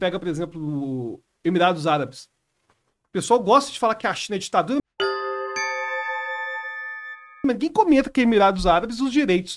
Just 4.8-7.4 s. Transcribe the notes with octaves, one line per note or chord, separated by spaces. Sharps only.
G4 C5 A5 D#6 G#6 A6
G#6 A6 C#7 D7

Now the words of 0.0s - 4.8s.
pega, por exemplo, o Emirados Árabes. O pessoal gosta de falar que a China é ditadura,